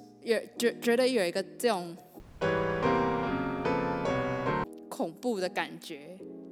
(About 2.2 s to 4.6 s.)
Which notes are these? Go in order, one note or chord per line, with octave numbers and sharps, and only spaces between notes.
G#2 E3 G3 B4 C#5
E2 C3 E3 G3 A#3 A#4 C5
F2 C#3 F#3 A#3
F2 C#3 F3 A#3 A4 B4
C2 B2 G3 B4 C#5
D3 F#3 A3 A#4 C5